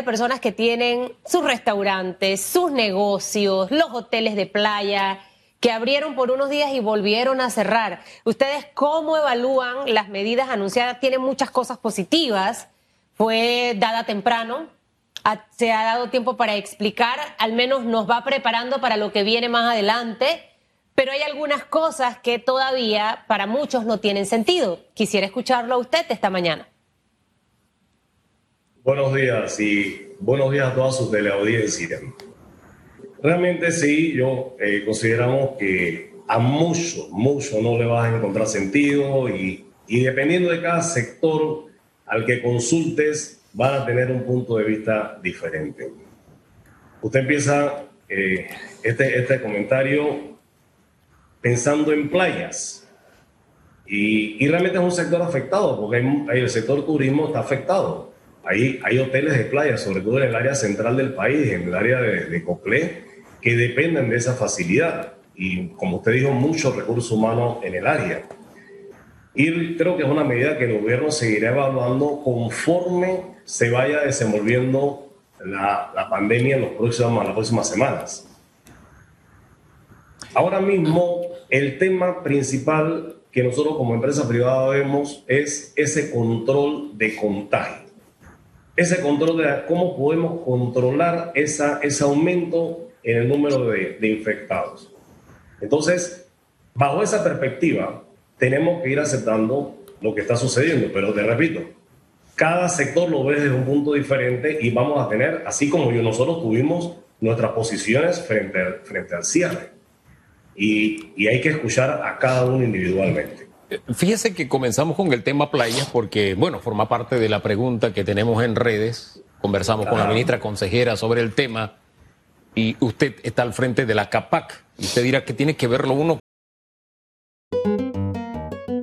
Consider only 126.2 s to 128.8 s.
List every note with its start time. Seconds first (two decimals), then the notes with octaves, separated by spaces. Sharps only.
127.52 B4
127.65 G#3
127.78 C4
127.94 G2
128.14 A#3
128.34 D#2
128.52 C#5
128.68 B3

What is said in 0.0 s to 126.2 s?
personas que tienen sus restaurantes, sus negocios, los hoteles de playa, que abrieron por unos días y volvieron a cerrar. ¿Ustedes cómo evalúan las medidas anunciadas? Tienen muchas cosas positivas. Fue dada temprano, se ha dado tiempo para explicar, al menos nos va preparando para lo que viene más adelante, pero hay algunas cosas que todavía para muchos no tienen sentido. Quisiera escucharlo a usted esta mañana. Buenos días y buenos días a toda su teleaudiencia. Realmente sí, yo eh, consideramos que a mucho, mucho no le vas a encontrar sentido y, y dependiendo de cada sector al que consultes, van a tener un punto de vista diferente. Usted empieza eh, este, este comentario pensando en playas y, y, realmente es un sector afectado porque hay, el sector turismo está afectado. Hay, hay hoteles de playa, sobre todo en el área central del país, en el área de, de Coclé, que dependen de esa facilidad y, como usted dijo, muchos recursos humanos en el área. Y creo que es una medida que el gobierno seguirá evaluando conforme se vaya desenvolviendo la, la pandemia en, los próximos, las próximas semanas. Ahora mismo, el tema principal que nosotros como empresa privada vemos es ese control de contagio. Ese control de cómo podemos controlar esa, ese aumento en el número de, infectados. Entonces, bajo esa perspectiva, tenemos que ir aceptando lo que está sucediendo, pero te repito, cada sector lo ve desde un punto diferente y vamos a tener, así como yo, nosotros tuvimos nuestras posiciones frente, al, frente al cierre. Y, y hay que escuchar a cada uno individualmente. Fíjese que comenzamos con el tema playas porque, bueno, forma parte de la pregunta que tenemos en redes. Conversamos con la ministra consejera sobre el tema y usted está al frente de la CAPAC. Y usted dirá que tiene que ver lo uno